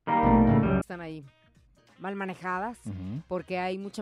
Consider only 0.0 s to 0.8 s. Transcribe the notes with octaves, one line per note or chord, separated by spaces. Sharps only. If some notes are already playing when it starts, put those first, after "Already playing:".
D#3 G3 A#3
A#1 B2 A3
A2 C#3 A3
C#2 F#2 G3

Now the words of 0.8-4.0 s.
están ahí mal manejadas, porque hay mucha